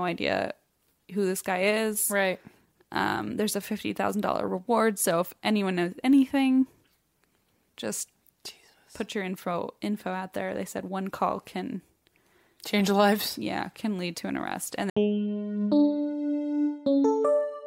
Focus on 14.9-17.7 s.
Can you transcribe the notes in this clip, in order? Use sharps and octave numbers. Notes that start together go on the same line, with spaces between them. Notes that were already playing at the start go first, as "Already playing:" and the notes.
G#3
D4
C#4
A4
D5